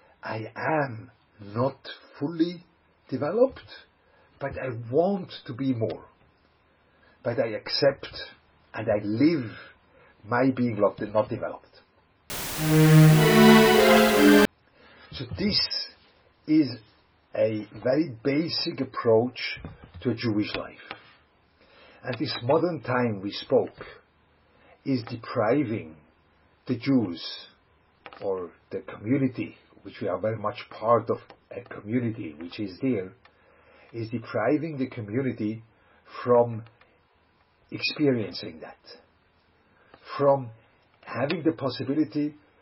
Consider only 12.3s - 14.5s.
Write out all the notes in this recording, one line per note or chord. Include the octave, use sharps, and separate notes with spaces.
D#3
A3 F#4 B5
G#4 C5 E5 F5
G#3 D4 G6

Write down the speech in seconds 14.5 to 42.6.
So this is a very basic approach to a Jewish life. And this modern time we spoke is depriving the Jews or the community, which we are very much part of a community which is there, is depriving the community from experiencing that, from having the possibility